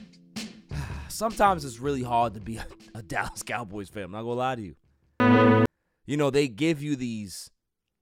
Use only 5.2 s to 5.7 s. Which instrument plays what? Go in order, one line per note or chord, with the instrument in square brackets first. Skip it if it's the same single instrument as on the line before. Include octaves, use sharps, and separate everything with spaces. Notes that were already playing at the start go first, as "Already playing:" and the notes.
Already playing: [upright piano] A2 [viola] B3
[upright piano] A2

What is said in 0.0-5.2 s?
Sometimes it's really hard to be a, a Dallas Cowboys fan. I'm not gonna lie to you.